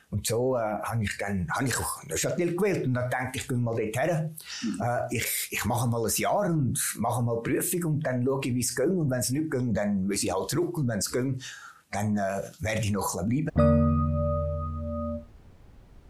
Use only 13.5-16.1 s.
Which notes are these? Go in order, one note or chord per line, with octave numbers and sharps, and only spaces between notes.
E2 D3 A#3 D5 D#6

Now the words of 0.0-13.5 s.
Und so, äh, habe ich dann, habe ich auch Neuchâtel gewählt. Und dann dachte ich, ich gehe mal dort her. Mhm. Äh, ich, ich mache mal ein Jahr und mache mal Prüfung und dann schaue ich, wie es geht. Und wenn es nicht geht, dann muss ich halt zurück. Und wenn es geht, dann äh, werde ich noch bleiben.